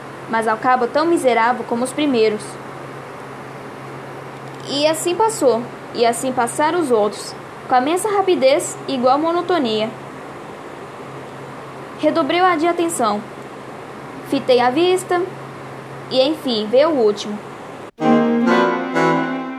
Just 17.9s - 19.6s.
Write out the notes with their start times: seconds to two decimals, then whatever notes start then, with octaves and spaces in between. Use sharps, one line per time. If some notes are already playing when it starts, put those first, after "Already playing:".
18.00 D#3 G#3 A#3 C4
18.47 F3 A#3 C4 D4 F#4 B4
18.94 E3 A3 D4 F#4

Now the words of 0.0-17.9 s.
mas ao cabo tão miserável como os primeiros. E assim passou, e assim passaram os outros, com a mesma rapidez igual monotonia. Redobrei a de atenção. Fitei a vista, e enfim veio o último.